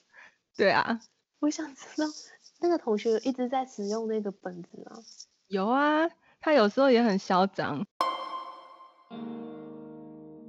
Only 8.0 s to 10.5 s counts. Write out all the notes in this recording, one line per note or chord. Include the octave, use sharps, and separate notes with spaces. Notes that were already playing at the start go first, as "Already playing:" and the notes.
C6
D#2 G#3 A#3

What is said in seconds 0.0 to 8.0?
对啊，我想知道那个同学一直在使用那个本子啊？有啊，他有时候也很嚣张。